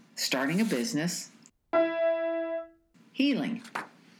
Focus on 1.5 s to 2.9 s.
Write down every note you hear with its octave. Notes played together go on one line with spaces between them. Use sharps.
E4